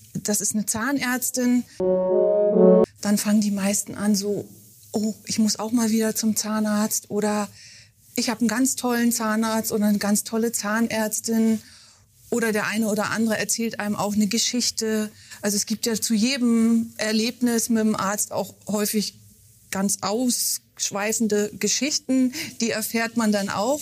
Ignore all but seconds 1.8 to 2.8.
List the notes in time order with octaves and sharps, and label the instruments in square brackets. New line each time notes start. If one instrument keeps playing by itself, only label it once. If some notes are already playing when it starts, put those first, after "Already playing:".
Already playing: [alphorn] F#3
G#3
[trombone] F#3 [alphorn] A3